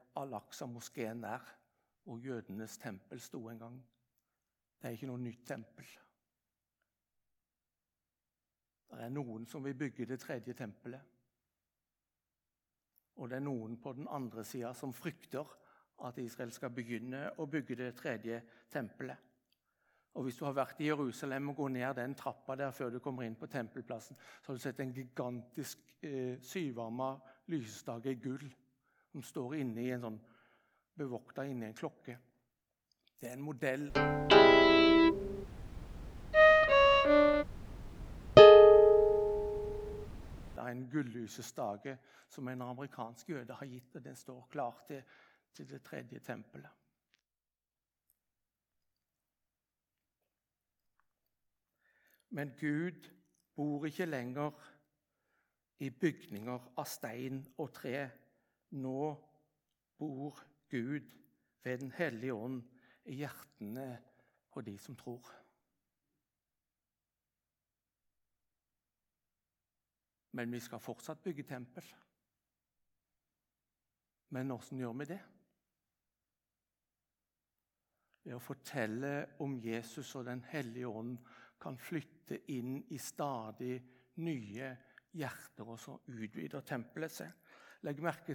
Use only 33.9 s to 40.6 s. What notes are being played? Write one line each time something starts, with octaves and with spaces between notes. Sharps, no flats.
D3 C4
C3 G3 G#3 E4
D#5
C#5
D4
G#4 A4 D#5